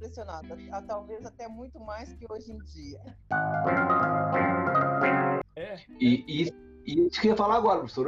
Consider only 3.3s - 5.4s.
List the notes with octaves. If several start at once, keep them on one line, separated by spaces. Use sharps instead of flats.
G#1 F#5
F5
F#2 F3 C4
F5
D#5
G#1 F5
F#2 F3 C4
C#2 F5
D#5
F5
C#3 F#3 C4 F5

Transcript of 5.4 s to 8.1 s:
É. E, e, e isso que eu ia falar agora, professor.